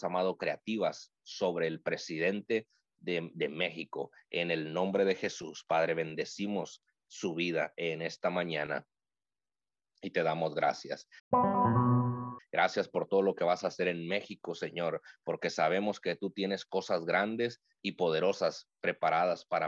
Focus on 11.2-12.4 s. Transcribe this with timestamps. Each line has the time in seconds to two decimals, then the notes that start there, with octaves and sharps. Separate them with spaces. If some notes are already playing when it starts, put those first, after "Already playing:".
11.33 B3
11.43 G3
11.54 B3
11.65 A#2
11.75 B2